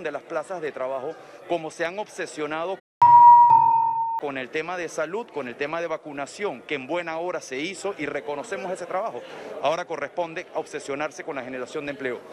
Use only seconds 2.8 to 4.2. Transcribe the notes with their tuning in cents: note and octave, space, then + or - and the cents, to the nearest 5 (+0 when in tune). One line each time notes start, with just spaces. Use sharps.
A#5 +45
A#5 -40